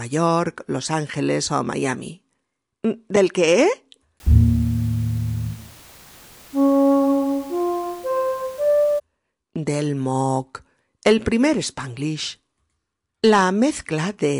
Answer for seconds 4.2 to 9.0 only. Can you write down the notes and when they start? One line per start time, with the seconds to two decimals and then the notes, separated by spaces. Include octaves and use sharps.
4.26 D#2 A2
6.53 C#4
7.50 F4
8.04 C5
8.58 D5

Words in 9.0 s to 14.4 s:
Del mock, el primer Spanglish. La mezcla de